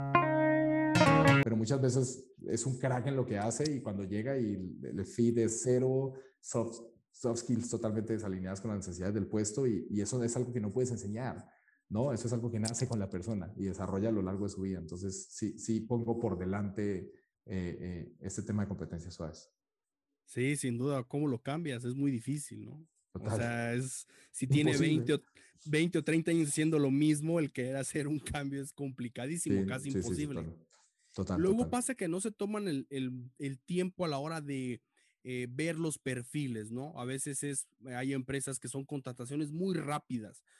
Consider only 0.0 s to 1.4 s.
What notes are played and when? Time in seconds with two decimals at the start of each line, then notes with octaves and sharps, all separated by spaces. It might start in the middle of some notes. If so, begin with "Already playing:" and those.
Already playing: C#3
0.15 F4
0.22 D#4
0.95 F3
1.01 D#4
1.06 D#2 D#3 C#4
1.25 C#3 C#4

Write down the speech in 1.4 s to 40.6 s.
Pero muchas veces es un crack en lo que hace y cuando llega y el, fit es cero, soft, soft skills totalmente desalineadas con las necesidades del puesto y, y eso es algo que no puedes enseñar. ¿no? Eso es algo que nace con la persona y desarrolla a lo largo de su vida. Entonces, sí, sí pongo por delante eh, eh, este tema de competencias suaves. Sí, sin duda, ¿cómo lo cambias? Es muy difícil, ¿no? O sea, es, si tiene 20 o, 20 o 30 años haciendo lo mismo, el querer hacer un cambio es complicadísimo, casi imposible. total, Luego pasa que no se toman el, el, el, tiempo a la hora de eh, ver los perfiles, ¿no? A veces es, hay empresas que son contrataciones muy rápidas,